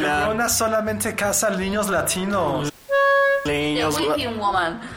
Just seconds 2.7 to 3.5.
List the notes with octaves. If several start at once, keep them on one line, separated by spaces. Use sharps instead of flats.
C#5